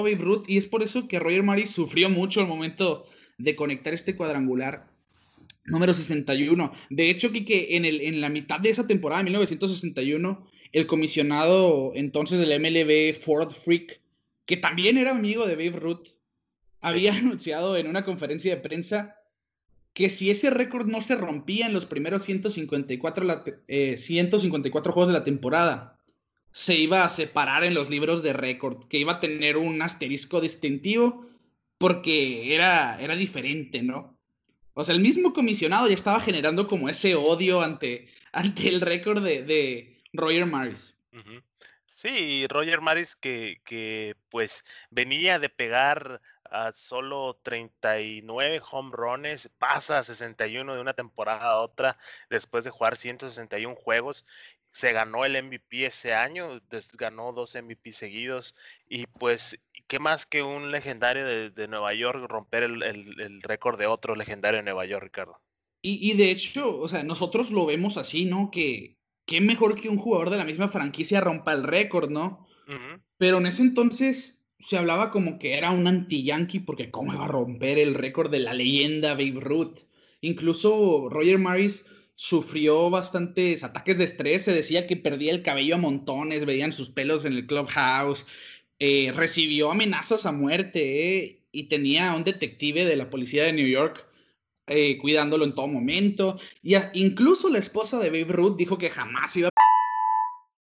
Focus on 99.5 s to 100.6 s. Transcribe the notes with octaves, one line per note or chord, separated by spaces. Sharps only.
A5 B5